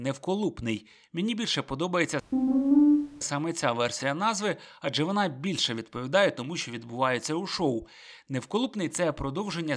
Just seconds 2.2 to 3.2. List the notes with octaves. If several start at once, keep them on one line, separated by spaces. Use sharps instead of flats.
C4
C4
C#4
D4